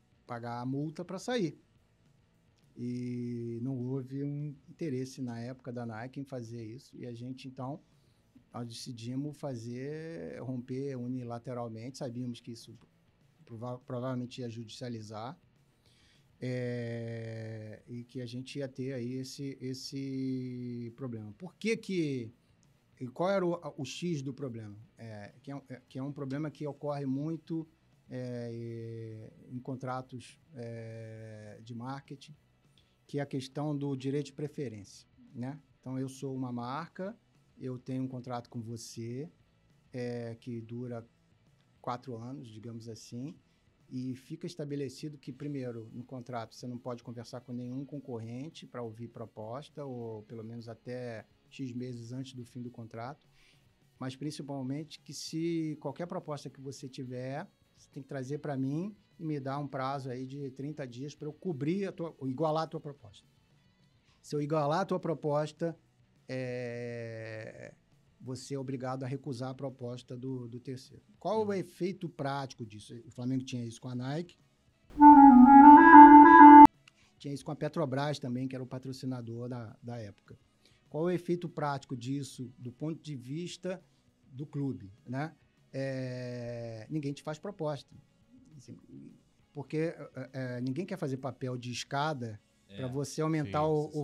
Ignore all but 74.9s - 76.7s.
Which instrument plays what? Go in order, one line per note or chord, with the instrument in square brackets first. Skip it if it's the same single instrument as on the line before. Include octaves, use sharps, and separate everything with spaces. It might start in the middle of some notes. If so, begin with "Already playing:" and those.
[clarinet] D4
C#4
B3
C#4
D4
E4
D4
D4
E4
D4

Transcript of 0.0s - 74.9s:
pagar a multa para sair. E não houve um interesse na época da Nike em fazer isso. E a gente, então, nós decidimos fazer, romper unilateralmente. Sabíamos que isso prova- provavelmente ia judicializar. É, e que a gente ia ter aí esse, esse problema. Por que que... Qual era o, o X do problema? É, que, é, um- é- que é um problema que ocorre muito é, em contratos é, de marketing, que é a questão do direito de preferência, né? Então, eu sou uma marca, eu tenho um contrato com você, é, que dura quatro anos, digamos assim, e fica estabelecido que, primeiro, no contrato, você não pode conversar com nenhum concorrente para ouvir proposta, ou pelo menos até X meses antes do fim do contrato, mas principalmente que se qualquer proposta que você tiver, você tem que trazer para mim e me dar um prazo aí de 30 dias para eu cobrir, a tua, igualar a tua proposta. Se eu igualar a tua proposta, é, você é obrigado a recusar a proposta do, do terceiro. Qual o efeito prático disso? O Flamengo tinha isso com a Nike,